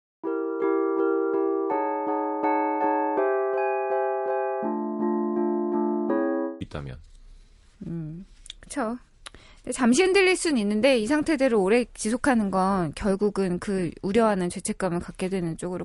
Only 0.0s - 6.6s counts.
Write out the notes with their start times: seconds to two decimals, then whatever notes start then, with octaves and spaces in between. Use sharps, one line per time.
0.24 E4 G4 A#4
0.60 E4 G4 A#4
0.97 E4 G4 A#4
1.34 E4 G4 A#4
1.70 D#4 G#4 C#5 F#5 A5
2.07 D#4 G#4 C#5 F#5 A5
2.43 D#4 G#4 C#5 F#5 A5
2.81 D#4 G#4 C#5 F#5 A5
3.17 G4 C5 E5 G#5
3.53 G4 C5 E5 G#5
3.90 G4 C5 E5 G#5
4.26 G4 C5 E5 G#5
4.62 A3 D4 F4
4.99 A3 D4 F4
5.36 A3 D4 F4
5.72 A3 D4 F4
6.09 C4 E4 G#4 C#5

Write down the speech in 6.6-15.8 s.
있다면 그쵸. 근데 잠시 흔들릴 수는 있는데 이 상태대로 오래 지속하는 건 결국은 그 우려하는 죄책감을 갖게 되는 쪽으로